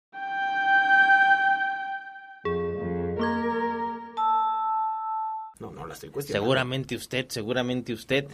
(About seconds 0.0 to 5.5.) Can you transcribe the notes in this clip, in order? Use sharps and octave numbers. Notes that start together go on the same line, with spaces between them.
G5 G6
F2 G#4
F2
A#3 A#4 D6 G#6
A5 E6